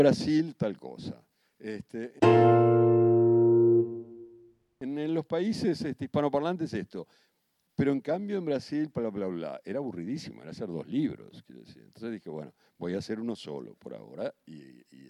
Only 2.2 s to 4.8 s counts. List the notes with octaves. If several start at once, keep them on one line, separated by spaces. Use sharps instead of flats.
A#2 A#3 F4 A4 D5 F5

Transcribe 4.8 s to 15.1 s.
en, los países este, hispanoparlantes esto, pero en cambio en Brasil, bla, bla, bla, era aburridísimo, era hacer dos libros. Entonces dije, bueno, voy a hacer uno solo por ahora y, y